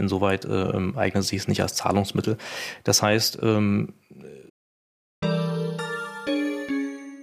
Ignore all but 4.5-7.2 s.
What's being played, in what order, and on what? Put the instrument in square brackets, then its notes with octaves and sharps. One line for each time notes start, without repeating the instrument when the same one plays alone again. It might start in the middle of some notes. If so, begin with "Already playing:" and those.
[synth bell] E3 G3 A4 A#4 D5
A#4 A5 D6 F6 A6
D4 G#4 C#5 A6 D7
C#4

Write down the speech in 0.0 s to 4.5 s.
Insoweit äh, eignet sich es nicht als Zahlungsmittel. Das heißt, ähm,